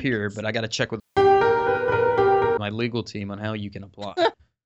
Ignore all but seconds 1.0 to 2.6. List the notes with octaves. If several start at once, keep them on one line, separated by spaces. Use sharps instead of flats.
G4
A#4
B4
B4
A#4
G4
A#4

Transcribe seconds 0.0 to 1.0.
here, but I got to check with